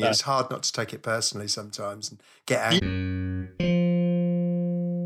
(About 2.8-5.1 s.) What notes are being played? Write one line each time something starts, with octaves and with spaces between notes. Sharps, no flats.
F#2
F3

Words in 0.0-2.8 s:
It's hard not to take it personally sometimes and get angry.